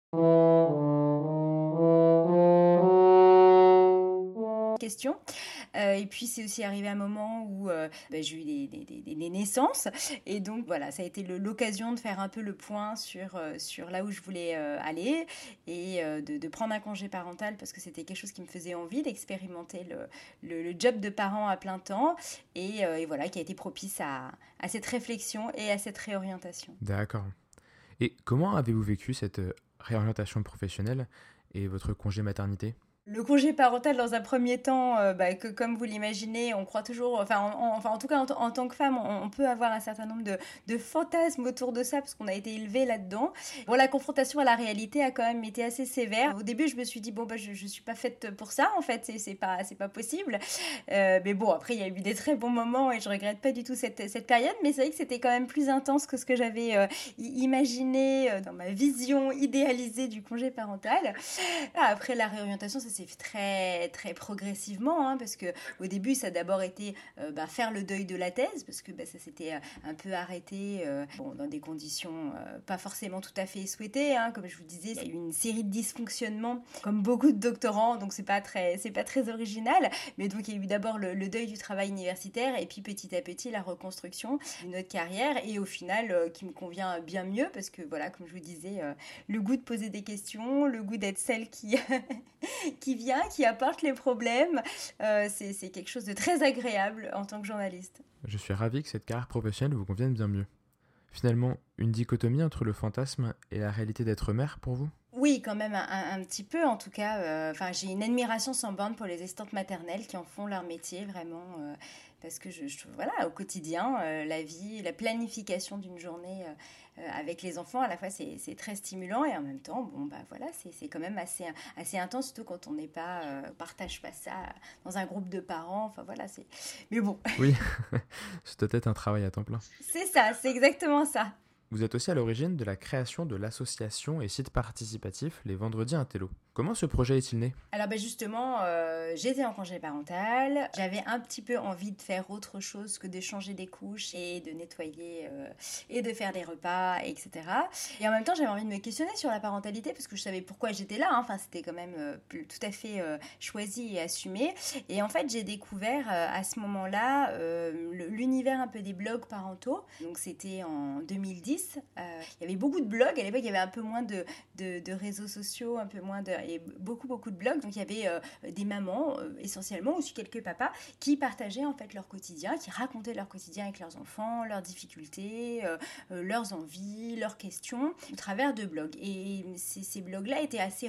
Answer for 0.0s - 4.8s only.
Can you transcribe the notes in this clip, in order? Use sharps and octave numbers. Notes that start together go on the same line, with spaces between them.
E3
D3
D#3
E3
F3
F#3
A3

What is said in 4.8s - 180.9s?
questions. et puis c'est aussi arrivé un moment où ben, j'ai eu des, des, des naissances et donc voilà, ça a été l'occasion de faire un peu le point sur, euh, sur là où je voulais euh, aller et euh, de, prendre un congé parental parce que c'était quelque chose qui me faisait envie d'expérimenter le, le, job de parent à plein temps et, voilà, qui a été propice à, à cette réflexion et à cette réorientation. D'accord. Et comment avez-vous vécu cette réorientation professionnelle et votre congé maternité? Le congé parental, dans un premier temps, euh, bah, que comme vous l'imaginez, on croit toujours, enfin, en, tout cas, en, tant que femme, on, peut avoir un certain nombre de, fantasmes autour de ça, parce qu'on a été élevé là-dedans. Bon, la confrontation à la réalité a quand même été assez sévère. Au début, je me suis dit, bon, bah, je, je suis pas faite pour ça, en fait, c'est pas, pas possible. Euh, mais bon, après, il y a eu des très bons moments et je regrette pas du tout cette, cette période, mais c'est vrai que c'était quand même plus intense que ce que j'avais euh, imaginé dans ma vision idéalisée du congé parental. Après, la réorientation, ça s'est très, très progressivement, hein, parce que au début, ça a d'abord été euh, bah, faire le deuil de la thèse, parce que bah, ça s'était euh, un peu arrêté euh, dans des conditions pas forcément tout à fait souhaitées. Hein, comme je vous disais, il y a eu une série de dysfonctionnements, comme beaucoup de doctorants, donc c'est pas très, c'est pas très original. Mais donc il y a eu d'abord le, deuil du travail universitaire, et puis petit à petit la reconstruction d'une autre carrière, et au final qui me convient bien mieux, parce que voilà, comme je vous disais, le goût de poser des questions, le goût d'être celle qui qui vient, qui apporte les problèmes. Euh, c'est quelque chose de très agréable en tant que journaliste. Je suis ravi que cette carrière professionnelle vous convienne bien mieux. Finalement, une dichotomie entre le fantasme et la réalité d'être mère pour vous? Oui, quand même un, petit peu en tout cas. Euh, j'ai une admiration sans borne pour les estantes maternelles qui en font leur métier vraiment. Euh, parce que je, voilà, au quotidien, la vie, la planification d'une journée avec les enfants, à la fois c'est très stimulant et en même temps, bon bah voilà, c'est quand même assez, assez intense, surtout quand on n'est pas, euh, partage pas ça dans un groupe de parents. Enfin voilà, c'est. Mais bon. Oui, c'est peut-être un travail à temps plein. C'est ça, c'est exactement ça. Vous êtes aussi à l'origine de la création de l'association et site participatif Les Vendredis Intello. Comment ce projet est-il né? Alors ben justement, euh, j'étais en congé parental, j'avais un petit peu envie de faire autre chose que de changer des couches et de nettoyer euh, et de faire des repas, etc. Et en même temps, j'avais envie de me questionner sur la parentalité parce que je savais pourquoi j'étais là, hein. enfin c'était quand même euh, tout à fait choisi et assumé. Et en fait, j'ai découvert à ce moment-là l'univers un peu des blogs parentaux. Donc c'était en 2010. il y avait beaucoup de blogs, à l'époque il y avait un peu moins de, de, de réseaux sociaux, un peu moins de et beaucoup, beaucoup de blogs. Donc, il y avait euh, des mamans, euh, essentiellement, aussi quelques papas, qui partageaient en fait leur quotidien, qui racontaient leur quotidien avec leurs enfants, leurs difficultés, euh, leurs envies, leurs questions, au travers de blogs. Et ces, blogs-là étaient assez